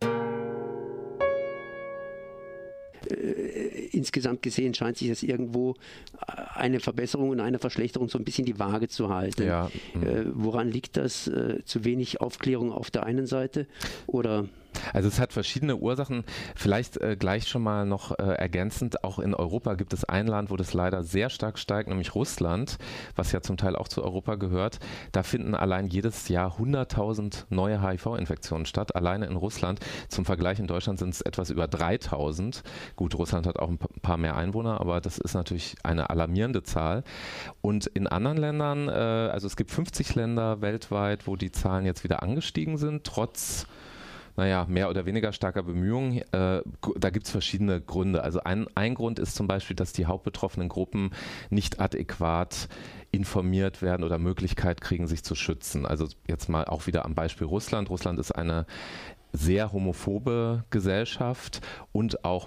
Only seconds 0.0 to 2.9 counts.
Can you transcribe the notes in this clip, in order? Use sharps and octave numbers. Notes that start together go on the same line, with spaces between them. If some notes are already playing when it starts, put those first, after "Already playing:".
A#2 C#3 G3 A#3
C#5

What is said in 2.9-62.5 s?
äh, insgesamt gesehen scheint sich das irgendwo äh, eine Verbesserung und eine Verschlechterung so ein bisschen die Waage zu halten. Ja. Äh, woran liegt das? Äh, zu wenig Aufklärung auf der einen Seite oder also es hat verschiedene Ursachen. Vielleicht äh, gleich schon mal noch äh, ergänzend, auch in Europa gibt es ein Land, wo das leider sehr stark steigt, nämlich Russland, was ja zum Teil auch zu Europa gehört. Da finden allein jedes Jahr 100.000 neue HIV-Infektionen statt, alleine in Russland. Zum Vergleich in Deutschland sind es etwas über 3.000. Gut, Russland hat auch ein paar mehr Einwohner, aber das ist natürlich eine alarmierende Zahl. Und in anderen Ländern, äh, also es gibt 50 Länder weltweit, wo die Zahlen jetzt wieder angestiegen sind, trotz naja, mehr oder weniger starker Bemühungen. Äh, da gibt es verschiedene Gründe. Also ein, ein Grund ist zum Beispiel, dass die hauptbetroffenen Gruppen nicht adäquat informiert werden oder Möglichkeit kriegen, sich zu schützen. Also jetzt mal auch wieder am Beispiel Russland. Russland ist eine sehr homophobe Gesellschaft und auch